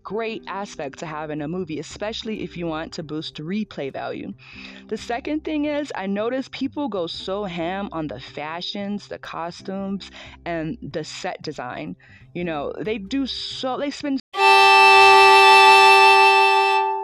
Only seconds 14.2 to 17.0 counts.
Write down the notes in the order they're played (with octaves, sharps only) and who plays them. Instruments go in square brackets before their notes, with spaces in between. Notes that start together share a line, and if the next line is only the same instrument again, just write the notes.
[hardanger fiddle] G4 A5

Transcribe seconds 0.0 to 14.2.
great aspect to have in a movie, especially if you want to boost replay value. The second thing is I notice people go so ham on the fashions, the costumes, and the set design. You know, they do so they spend